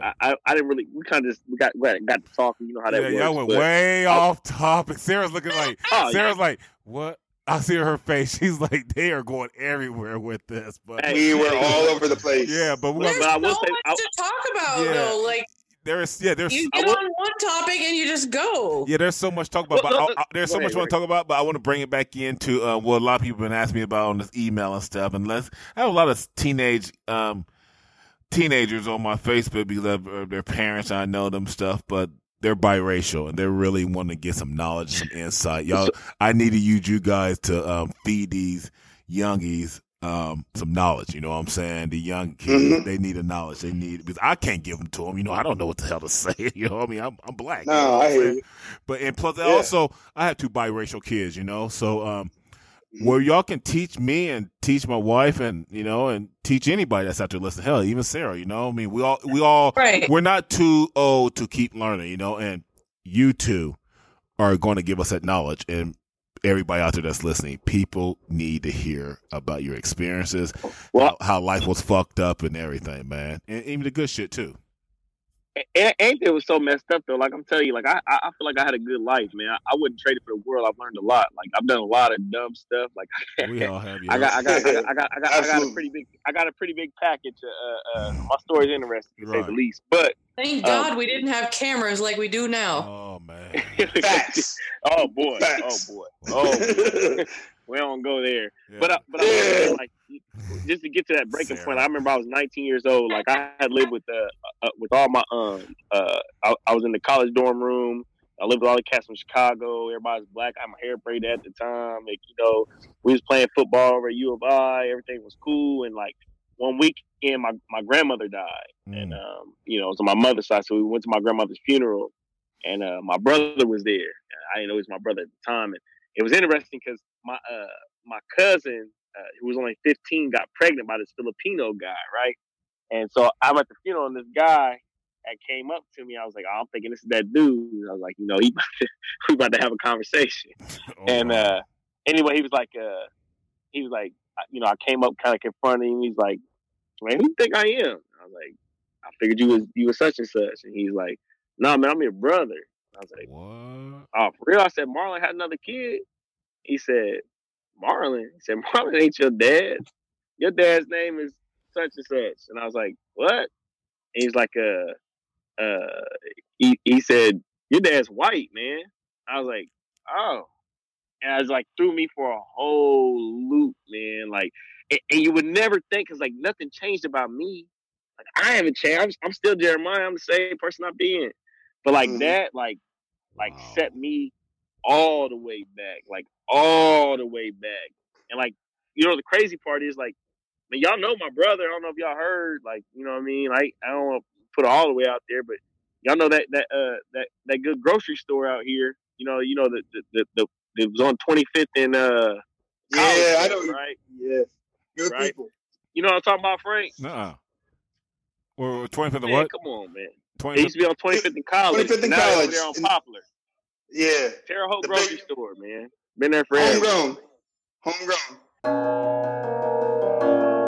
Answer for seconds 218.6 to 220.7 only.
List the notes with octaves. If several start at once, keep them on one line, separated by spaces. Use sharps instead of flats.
B2 C#4
B2
B2
B2
A#3
B2
B2
G3
A#2 C#4
A3